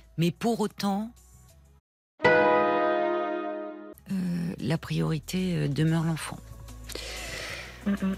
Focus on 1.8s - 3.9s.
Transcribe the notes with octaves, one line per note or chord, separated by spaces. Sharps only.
G#3 D#4 F4 B4